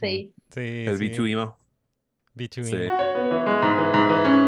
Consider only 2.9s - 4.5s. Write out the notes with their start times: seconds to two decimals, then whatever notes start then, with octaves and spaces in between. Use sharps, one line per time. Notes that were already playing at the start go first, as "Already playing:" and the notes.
Already playing: F#4
2.99 C#5
3.15 B3
3.31 E3
3.46 G#3
3.62 G#2
3.78 E3
3.94 G#2
4.09 E3
4.25 C#4